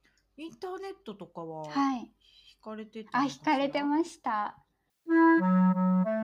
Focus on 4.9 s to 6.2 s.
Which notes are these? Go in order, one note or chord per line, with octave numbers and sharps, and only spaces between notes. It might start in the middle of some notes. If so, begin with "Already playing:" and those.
E4
F#3
F#3
A3